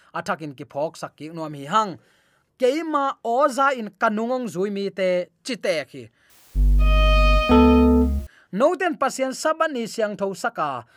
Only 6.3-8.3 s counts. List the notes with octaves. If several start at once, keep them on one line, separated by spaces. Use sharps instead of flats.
G1
D#5
C#2 B3 A4